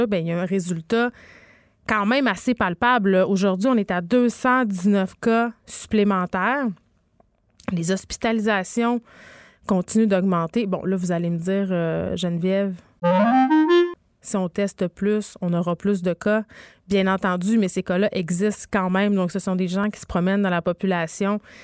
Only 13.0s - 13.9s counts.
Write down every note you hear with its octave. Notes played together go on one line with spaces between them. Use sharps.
F3
F#3
G#3
A#3
C4
D#4
F4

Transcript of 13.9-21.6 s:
si on teste plus, on aura plus de cas. Bien entendu, mais ces cas-là existent quand même. Donc, ce sont des gens qui se promènent dans la population